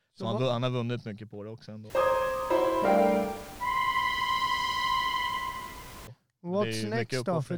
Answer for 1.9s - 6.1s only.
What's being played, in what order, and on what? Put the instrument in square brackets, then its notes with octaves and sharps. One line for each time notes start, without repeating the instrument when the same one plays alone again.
[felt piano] C5 A#5 D6 D#6 G#6
E4 F#4 C5 B5
G3 A3 D4 A#4 F5 G5
[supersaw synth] B5 C6